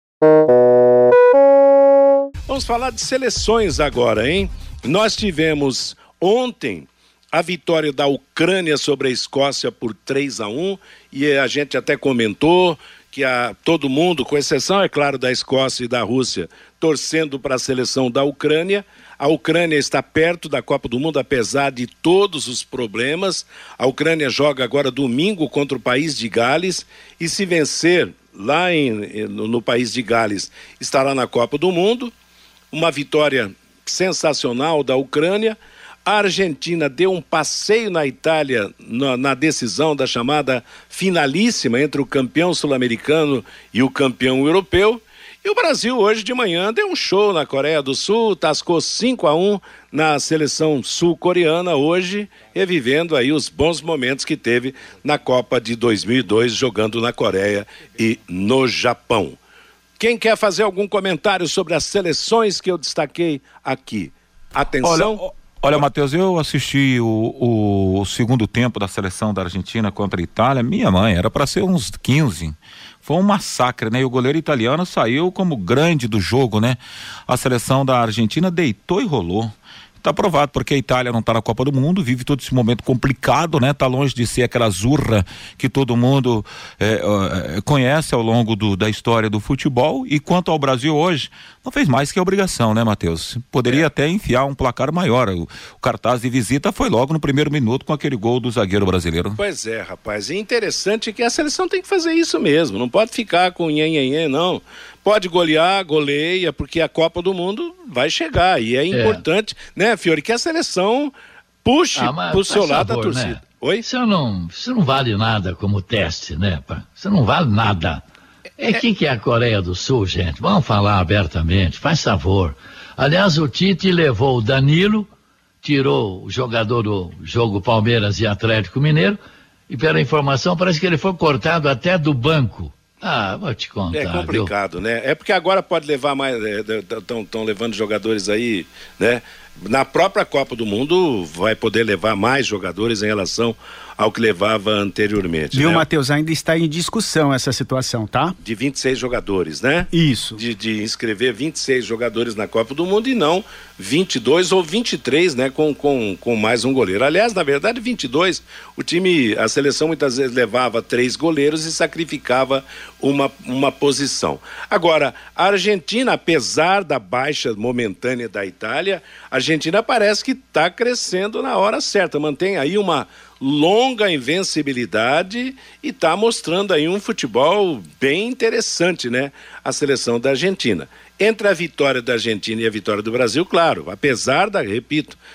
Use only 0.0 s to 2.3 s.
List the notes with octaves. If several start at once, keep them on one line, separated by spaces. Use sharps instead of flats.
D#3
B2
B4
C#4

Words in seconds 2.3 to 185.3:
Vamos falar de seleções agora, hein? Nós tivemos ontem a vitória da Ucrânia sobre a Escócia por 3 a 1 e a gente até comentou que a, todo mundo, com exceção, é claro, da Escócia e da Rússia, torcendo para a seleção da Ucrânia. A Ucrânia está perto da Copa do Mundo, apesar de todos os problemas. A Ucrânia joga agora domingo contra o país de Gales e, se vencer lá em, no, no país de Gales, estará na Copa do Mundo. Uma vitória sensacional da Ucrânia. A Argentina deu um passeio na Itália na, na decisão da chamada finalíssima entre o campeão sul-americano e o campeão europeu. E o Brasil hoje de manhã deu um show na Coreia do Sul, tascou 5 a 1 na seleção sul-coreana hoje, revivendo aí os bons momentos que teve na Copa de 2002 jogando na Coreia e no Japão. Quem quer fazer algum comentário sobre as seleções que eu destaquei aqui? Atenção. Olha, olha Matheus, eu assisti o, o, segundo tempo da seleção da Argentina contra a Itália. Minha mãe, era para ser uns 15 foi um massacre, né? E o goleiro italiano saiu como grande do jogo, né? A seleção da Argentina deitou e rolou. Está provado, porque a Itália não está na Copa do Mundo, vive todo esse momento complicado, né? Tá longe de ser aquela zurra que todo mundo é, é, conhece ao longo do, da história do futebol. E quanto ao Brasil hoje, não fez mais que a obrigação, né, Matheus? Poderia é. até enfiar um placar maior. O, o, cartaz de visita foi logo no primeiro minuto com aquele gol do zagueiro brasileiro. Pois é, rapaz. E interessante que a seleção tem que fazer isso mesmo. Não pode ficar com nhenhenhen, não. Pode golear, goleia, porque a Copa do Mundo vai chegar. E é, é. importante, né, Fiore, que a seleção puxe ah, pro seu lado favor, a torcida. Né? Oi? Isso não, isso não vale nada como teste, né? Isso não vale nada. É quem que é a Coreia do Sul, gente? Vamos falar abertamente, faz favor. Aliás, o Tite levou o Danilo, tirou o jogador do jogo Palmeiras e Atlético Mineiro, e pela informação parece que ele foi cortado até do banco. Ah, vou te contar. É complicado, viu? né? É porque agora pode levar mais. Estão é, levando jogadores aí, né? Na própria Copa do Mundo vai poder levar mais jogadores em relação ao que levava anteriormente. Viu, né? Matheus? Ainda está em discussão essa situação, tá? De 26 jogadores, né? Isso. De, de inscrever 26 jogadores na Copa do Mundo e não 22 ou 23, né? Com, com, com mais um goleiro. Aliás, na verdade, 22, o time, a seleção muitas vezes levava três goleiros e sacrificava uma, uma posição. Agora, a Argentina, apesar da baixa momentânea da Itália, a Argentina parece que está crescendo na hora certa. Mantém aí uma longa invencibilidade e está mostrando aí um futebol bem interessante, né? A seleção da Argentina. Entre a vitória da Argentina e a vitória do Brasil, claro, apesar da, repito,